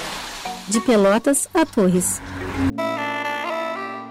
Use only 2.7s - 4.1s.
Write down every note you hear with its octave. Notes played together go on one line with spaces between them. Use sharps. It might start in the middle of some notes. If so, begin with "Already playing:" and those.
Already playing: A#2 A3 C#4
E4
D4
D4
F4
E4
G4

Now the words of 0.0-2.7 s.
De Pelotas a Torres.